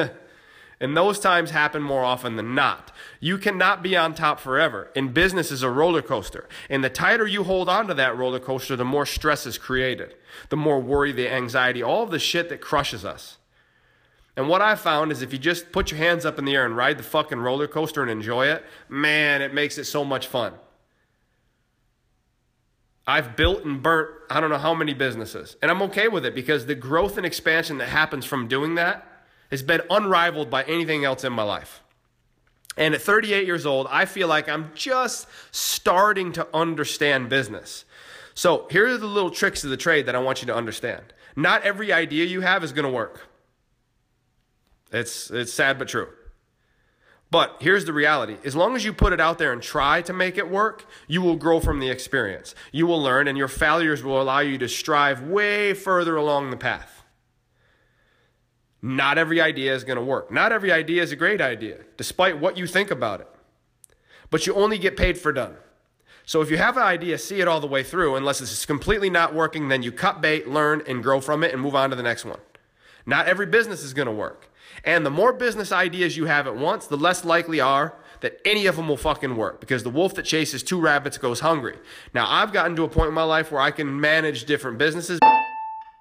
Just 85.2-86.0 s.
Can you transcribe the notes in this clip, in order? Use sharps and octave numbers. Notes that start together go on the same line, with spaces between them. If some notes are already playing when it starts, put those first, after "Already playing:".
A5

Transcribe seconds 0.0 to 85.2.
And those times happen more often than not. You cannot be on top forever. In business is a roller coaster. And the tighter you hold on to that roller coaster, the more stress is created. The more worry, the anxiety, all of the shit that crushes us. And what I found is if you just put your hands up in the air and ride the fucking roller coaster and enjoy it, man, it makes it so much fun. I've built and burnt I don't know how many businesses. And I'm okay with it because the growth and expansion that happens from doing that has been unrivaled by anything else in my life. And at 38 years old, I feel like I'm just starting to understand business. So here are the little tricks of the trade that I want you to understand. Not every idea you have is going to work. It's, it's sad but true. But here's the reality as long as you put it out there and try to make it work, you will grow from the experience. You will learn, and your failures will allow you to strive way further along the path. Not every idea is going to work. Not every idea is a great idea, despite what you think about it. But you only get paid for done. So if you have an idea, see it all the way through. Unless it's completely not working, then you cut bait, learn, and grow from it and move on to the next one. Not every business is going to work. And the more business ideas you have at once, the less likely are that any of them will fucking work because the wolf that chases two rabbits goes hungry. Now, I've gotten to a point in my life where I can manage different businesses